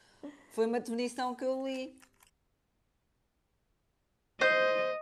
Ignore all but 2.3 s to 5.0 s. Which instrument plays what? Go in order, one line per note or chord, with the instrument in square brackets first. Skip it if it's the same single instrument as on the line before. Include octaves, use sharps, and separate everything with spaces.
[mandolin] C5 G6 [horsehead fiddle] D#5